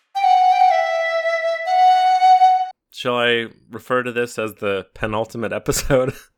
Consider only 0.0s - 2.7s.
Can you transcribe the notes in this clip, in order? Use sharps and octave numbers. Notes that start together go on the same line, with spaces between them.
G5
F#5
G5
F#5
E5
F#5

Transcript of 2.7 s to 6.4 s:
shall I refer to this as the penultimate episode?